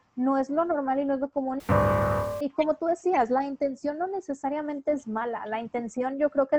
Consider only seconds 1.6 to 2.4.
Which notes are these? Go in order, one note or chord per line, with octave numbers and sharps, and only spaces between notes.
D1 G2 D5 C6 D6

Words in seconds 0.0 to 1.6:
no es lo normal y no es lo común.